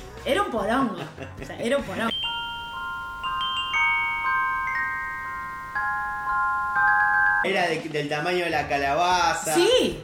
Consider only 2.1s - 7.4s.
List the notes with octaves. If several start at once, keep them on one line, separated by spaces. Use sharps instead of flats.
G7
A#5 F6 F7
C6 F6
C6 D#6 G6 F7
G7
F7
A#5 D#6 G6 C#7
C6 D#6 G6
C7
C6 D#6 G6 A#6
C6 F6
G#5 C6 F6 G#6
G#5 C6 F6
G#5 C6 D#6 G6
G#6
G#6
G6
A#5 G#6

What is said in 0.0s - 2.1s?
Era un porongo. O sea, era un porongo.